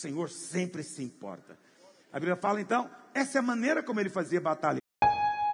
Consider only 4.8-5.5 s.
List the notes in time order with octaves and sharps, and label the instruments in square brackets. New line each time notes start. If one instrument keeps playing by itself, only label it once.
[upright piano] G#5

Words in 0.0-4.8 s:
Senhor sempre se importa. A Bíblia fala então, essa é a maneira como ele fazia batalha